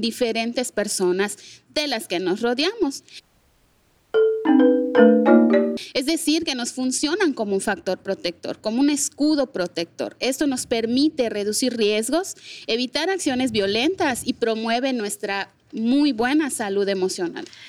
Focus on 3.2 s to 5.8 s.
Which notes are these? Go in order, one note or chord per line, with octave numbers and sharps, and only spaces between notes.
A4
C4 D4 D#4
B4
A3 D4 A#4 B4
A#3 D#4 F4 C#5 D#5 G#5
G4 D5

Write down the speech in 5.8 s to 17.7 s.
Es decir, que nos funcionan como un factor protector, como un escudo protector. Esto nos permite reducir riesgos, evitar acciones violentas y promueve nuestra muy buena salud emocional.